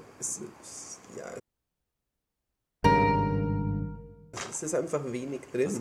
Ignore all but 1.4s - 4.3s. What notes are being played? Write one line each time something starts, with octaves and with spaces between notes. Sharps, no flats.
G#1 G2 C#3 A#4